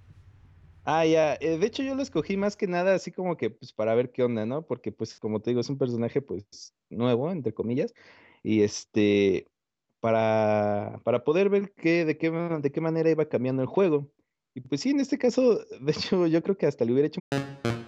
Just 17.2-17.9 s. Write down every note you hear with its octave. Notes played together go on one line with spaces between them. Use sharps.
C#3
A#2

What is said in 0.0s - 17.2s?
Ah, ya. eh, de hecho, yo lo escogí más que nada así como que pues para ver qué onda, ¿no? Porque pues como te digo, es un personaje pues nuevo, entre comillas. Y este, para, para poder ver qué, de qué, de qué manera iba cambiando el juego. Y pues sí, en este caso, de hecho, yo creo que hasta le hubiera hecho